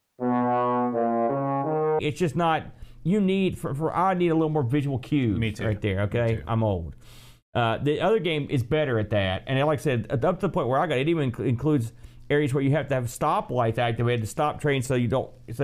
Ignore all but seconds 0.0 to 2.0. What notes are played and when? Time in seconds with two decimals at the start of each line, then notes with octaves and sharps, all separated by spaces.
0.21 B2
0.93 A#2
1.29 C#3
1.64 D#3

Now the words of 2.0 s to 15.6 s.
It's just not. You need for, for I need a little more visual cues. Me too. Right there. Okay. I'm old. Uh, the other game is better at that, and like I said, up to the point where I got it even inc- includes areas where you have to have stoplights activated to stop trains so you don't so